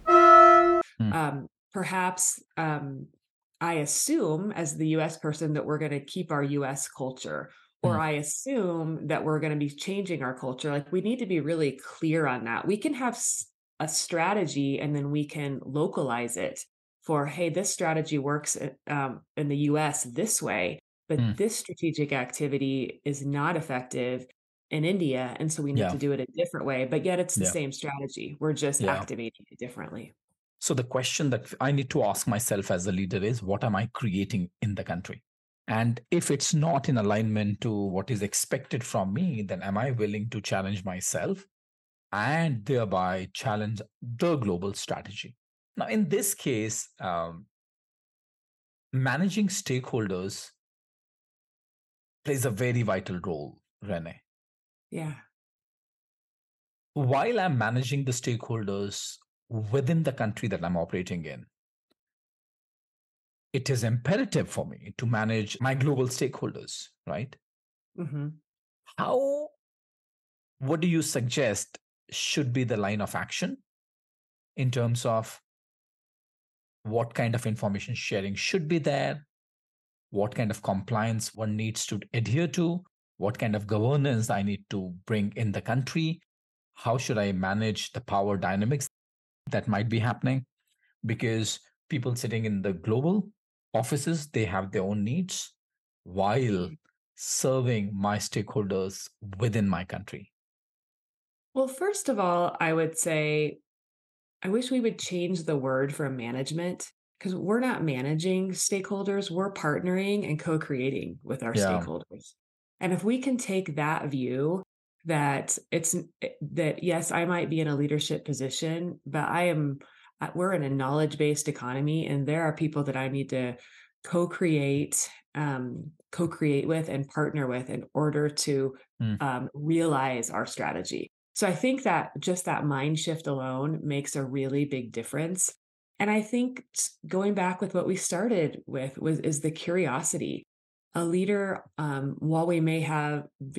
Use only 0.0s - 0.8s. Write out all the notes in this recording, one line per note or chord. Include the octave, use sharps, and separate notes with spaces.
F4 E5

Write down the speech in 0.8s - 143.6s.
Hmm. Um, perhaps um, I assume, as the US person, that we're going to keep our US culture, or Hmm. I assume that we're going to be changing our culture. Like we need to be really clear on that. We can have a strategy and then we can localize it for, hey, this strategy works um, in the US this way, but Hmm. this strategic activity is not effective in India. And so we need Yeah. to do it a different way, but yet it's the Yeah. same strategy. We're just Yeah. activating it differently. So the question that I need to ask myself as a leader is what am I creating in the country? And if it's not in alignment to what is expected from me, then am I willing to challenge myself and thereby challenge the global strategy? Now, in this case, um, managing stakeholders plays a very vital role, Renelle. Yeah. while I'm managing the stakeholders within the country that I'm operating in, it is imperative for me to manage my global stakeholders, right? hmm How, what do you suggest should be the line of action in terms of what kind of information sharing should be there? What kind of compliance one needs to adhere to? What kind of governance I need to bring in the country? How should I manage the power dynamics that might be happening? Because people sitting in the global offices, they have their own needs while serving my stakeholders within my country. Well, first of all, I would say I wish we would change the word from management because we're not managing stakeholders, we're partnering and co creating with our Yeah. stakeholders. And if we can take that view that it's that, yes, I might be in a leadership position, but I am, we're in a knowledge based economy and there are people that I need to co create, um, co create with and partner with in order to Mm. um, realize our strategy. So I think that just that mind shift alone makes a really big difference. And I think going back with what we started with was is the curiosity. A leader, um, while we may have,